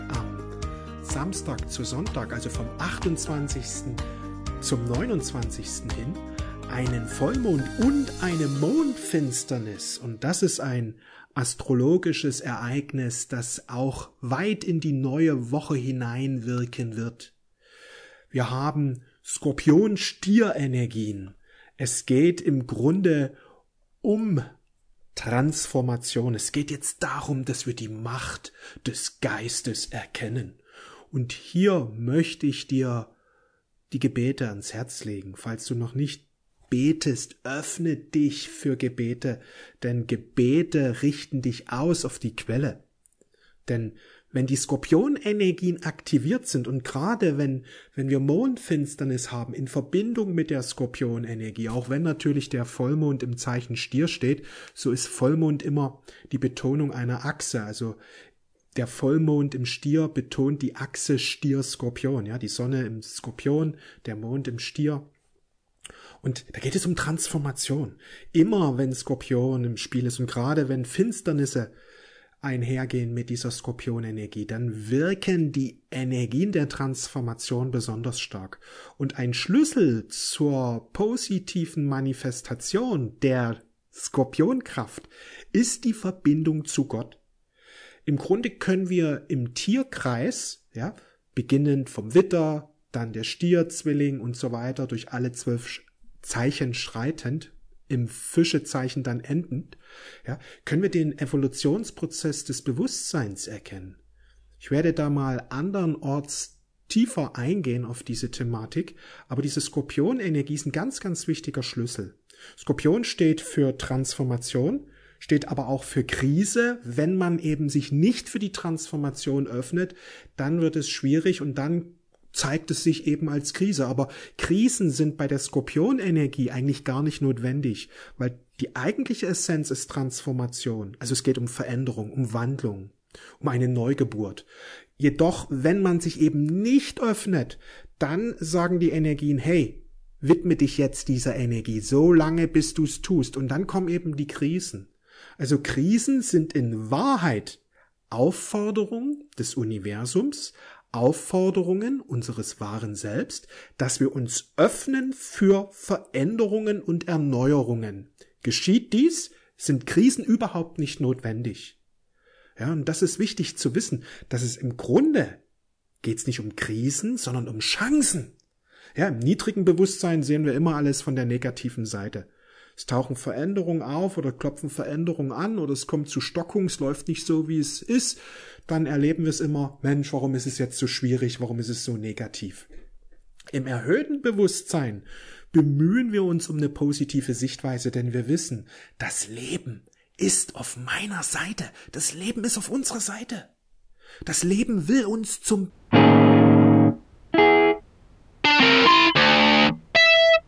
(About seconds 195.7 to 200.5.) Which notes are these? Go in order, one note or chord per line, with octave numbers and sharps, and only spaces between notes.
A2 D#3 A#3 C#4 D#4 G#4
E4 G#4
D4
C4 A#4
E4 C6
D2
E5